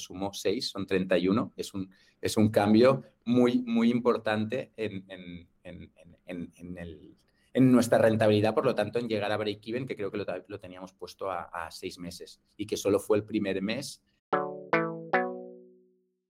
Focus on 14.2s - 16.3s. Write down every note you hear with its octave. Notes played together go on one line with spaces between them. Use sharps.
D3 F#3
E3 A3
F#3 B3